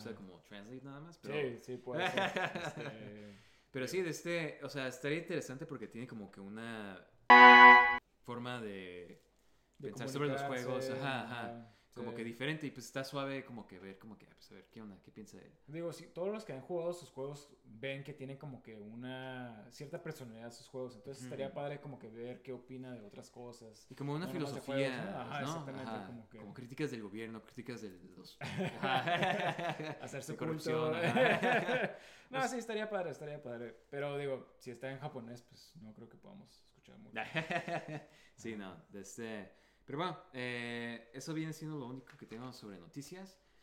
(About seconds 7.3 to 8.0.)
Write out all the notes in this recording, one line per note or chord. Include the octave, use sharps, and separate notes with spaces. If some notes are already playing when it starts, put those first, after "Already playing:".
Already playing: B3 F#4 G#5 B5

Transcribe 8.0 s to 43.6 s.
forma de, de pensar sobre los juegos. Ajá, ajá. Como Sí. que diferente y pues está suave como que ver, como que, ah, pues a ver, ¿qué onda? ¿Qué piensa de él? Digo, si todos los que han jugado sus juegos ven que tienen como que una cierta personalidad sus juegos, entonces estaría padre como que ver qué opina de otras cosas. Y como una No filosofía, juegos, ¿no? Ajá, ¿no? exactamente, Ajá, como que- críticas del gobierno, críticas de los... Hacerse corrupción. no, sí, estaría padre, estaría padre. Pero digo, si está en japonés, pues no creo que podamos escuchar mucho. sí, no, de este... Pero bueno, eh, eso viene siendo lo único que tengo sobre noticias.